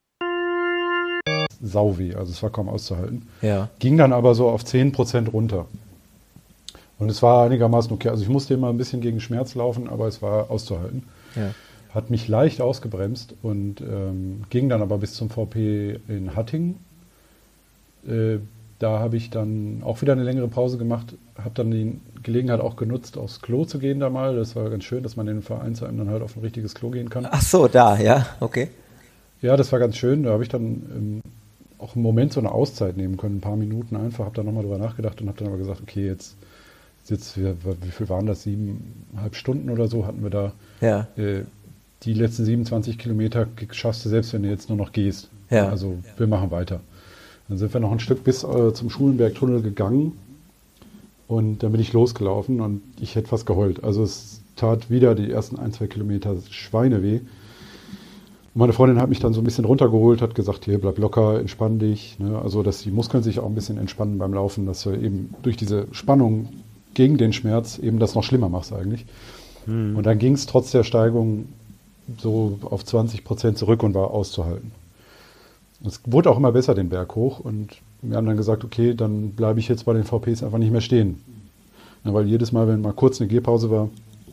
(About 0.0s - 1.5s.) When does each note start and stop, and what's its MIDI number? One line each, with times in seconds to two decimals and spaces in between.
0.21 1.20 65
1.27 1.46 51
1.27 1.46 73
1.27 1.46 86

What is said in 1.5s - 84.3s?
sau weh, also es war kaum auszuhalten. Ja. Ging dann aber so auf 10% runter. Und es war einigermaßen okay. Also ich musste immer ein bisschen gegen Schmerz laufen, aber es war auszuhalten. Ja. Hat mich leicht ausgebremst und ähm, ging dann aber bis zum VP in Hattingen. Äh, da habe ich dann auch wieder eine längere Pause gemacht, habe dann die Gelegenheit auch genutzt, aufs Klo zu gehen da mal. Das war ganz schön, dass man in den Vereinsheim dann halt auf ein richtiges Klo gehen kann. Ach so, da, ja, okay. Ja, das war ganz schön. Da habe ich dann ähm, auch einen Moment so eine Auszeit nehmen können, ein paar Minuten einfach, habe dann nochmal drüber nachgedacht und habe dann aber gesagt, okay, jetzt, jetzt wie, wie viel waren das? Siebeneinhalb Stunden oder so hatten wir da. Ja. Äh, die letzten 27 Kilometer schaffst du selbst, wenn du jetzt nur noch gehst. Ja. Also wir machen weiter. Dann sind wir noch ein Stück bis äh, zum Schulenbergtunnel gegangen und dann bin ich losgelaufen und ich hätte fast geheult. Also es tat wieder die ersten ein, zwei Kilometer Schweineweh. Und meine Freundin hat mich dann so ein bisschen runtergeholt, hat gesagt, hier bleib locker, entspann dich. Ne? Also dass die Muskeln sich auch ein bisschen entspannen beim Laufen, dass du eben durch diese Spannung gegen den Schmerz eben das noch schlimmer machst eigentlich. Mhm. Und dann ging es trotz der Steigung so auf 20 Prozent zurück und war auszuhalten. Es wurde auch immer besser den Berg hoch und wir haben dann gesagt, okay, dann bleibe ich jetzt bei den VPs einfach nicht mehr stehen. Ja, weil jedes Mal, wenn mal kurz eine Gehpause war,